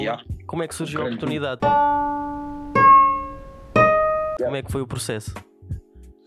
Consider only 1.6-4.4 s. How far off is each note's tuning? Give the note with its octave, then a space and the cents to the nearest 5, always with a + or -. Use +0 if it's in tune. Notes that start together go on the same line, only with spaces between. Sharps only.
D4 -20
C#5 -35
D#5 +5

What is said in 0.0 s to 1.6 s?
Yeah. Como é que surgiu a oportunidade?